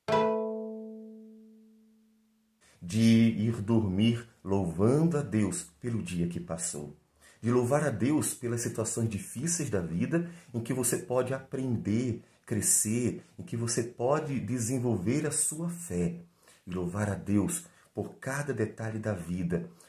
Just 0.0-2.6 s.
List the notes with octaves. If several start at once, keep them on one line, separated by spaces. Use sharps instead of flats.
A3 B4